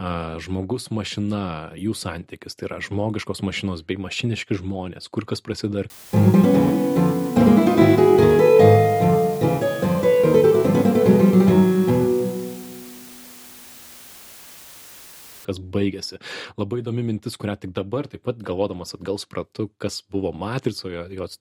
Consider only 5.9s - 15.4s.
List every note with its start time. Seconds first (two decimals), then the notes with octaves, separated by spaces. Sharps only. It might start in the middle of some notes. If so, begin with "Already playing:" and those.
6.13 G#2 D#3 F3
6.23 F#3
6.34 F3 G3
6.44 B3 C#4
6.54 D#2 C#3 E3
6.95 F2 D3 F3
7.36 D#2 C#3 E3 A#3 C4
7.46 G#3 A#3
7.56 D4 E4
7.66 D#4 F4
7.77 G#2 D#3 E4 F#4
7.98 F#4 G#4
8.18 D#2 D#3 G#4 A#4
8.39 A4 B4
8.59 G#2 D#3 D#5 F5
9.00 F2 D3 F3
9.41 D2 C#3 E3
9.61 C#5 D#5
9.82 F2 D3 F3 C5 D5
10.03 B4 C#5
10.23 D#2 D#3 A#4 C5
10.34 A4 B4
10.44 G4 A4
10.54 E4 F#4
10.64 G2 D3 F3 C4 D4
10.74 B3 C#4
10.85 A#3 C4
10.95 A3 B3
11.05 E2 B2 F#3 G#3
11.19 F3 G3
11.33 F#3
11.40 G3
11.47 F#2 D#3 F#3
11.87 E2 B2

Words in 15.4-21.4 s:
kas baigėsi. Labai įdomi mintis, kurią tik dabar, taip pat galvodamas atgal supratau, kas buvo Matricoje, jos